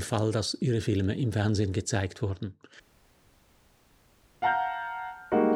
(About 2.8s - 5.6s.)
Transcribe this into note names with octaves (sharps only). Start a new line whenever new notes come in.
F5 F#5 A5 A#5 F6 G6
G3 G#3 A#3 D#4 F#4